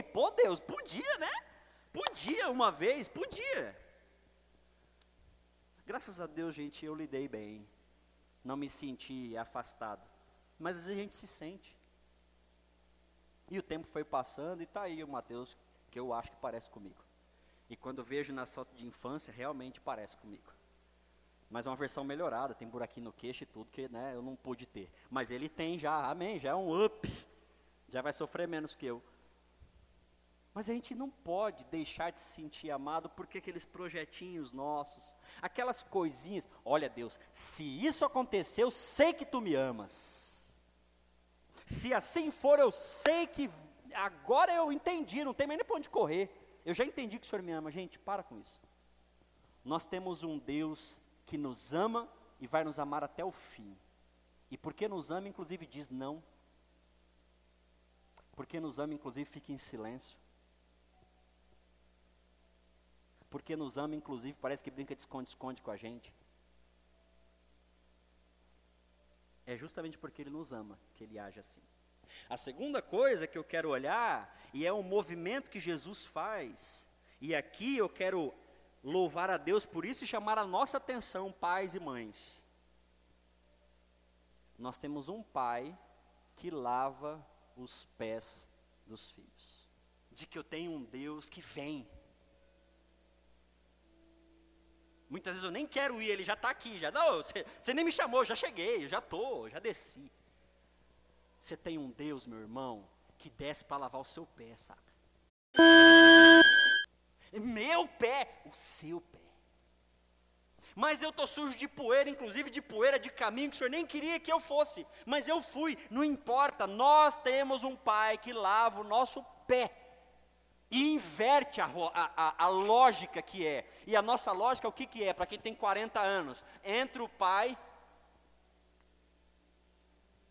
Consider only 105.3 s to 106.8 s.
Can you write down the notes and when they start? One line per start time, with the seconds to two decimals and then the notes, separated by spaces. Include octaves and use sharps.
105.59 E4 G6 G#6